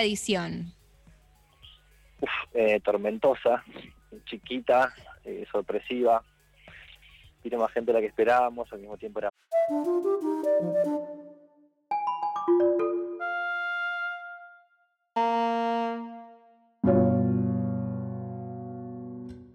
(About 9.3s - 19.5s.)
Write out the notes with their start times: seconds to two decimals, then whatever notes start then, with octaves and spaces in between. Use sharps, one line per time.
9.52 E5
9.69 D4
9.85 F4
10.04 G4
10.22 D#4
10.45 D5
10.61 F3
10.73 D5
10.85 D4
11.91 G#5
12.07 B5
12.23 G#5
12.36 D6
12.48 F4
12.60 D5
12.79 A4
13.21 F5
15.17 A#3
16.84 G2 B2 F4 C#5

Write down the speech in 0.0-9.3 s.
edición? Eh, tormentosa, chiquita, eh, sorpresiva. Vino más gente de la que esperábamos, al mismo tiempo era